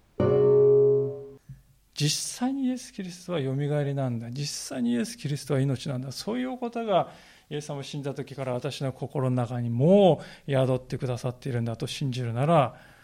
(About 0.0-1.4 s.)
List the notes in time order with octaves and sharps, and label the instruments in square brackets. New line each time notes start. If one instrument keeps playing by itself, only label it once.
[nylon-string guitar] C3 F#4 D5 [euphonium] G#4